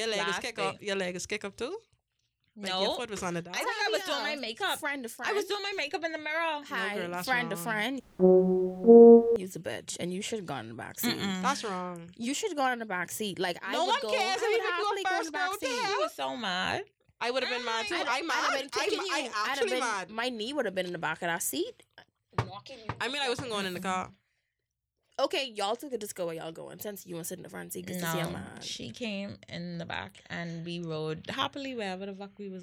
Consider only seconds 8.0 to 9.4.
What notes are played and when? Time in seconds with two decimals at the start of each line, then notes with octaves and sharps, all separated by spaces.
8.20 F#3
8.86 A#3